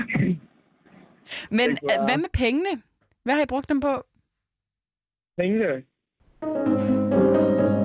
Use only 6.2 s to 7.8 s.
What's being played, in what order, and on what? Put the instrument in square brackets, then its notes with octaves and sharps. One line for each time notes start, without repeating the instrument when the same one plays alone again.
[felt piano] D#4
C#4
[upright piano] G#2 [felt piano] C4
[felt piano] C4
[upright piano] G3 C4 G4 [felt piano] C#4
[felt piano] D#4
[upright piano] G#2 [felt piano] C#4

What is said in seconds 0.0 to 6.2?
Men var... hvad med pengene? Hvad har I brugt dem på? Pengene?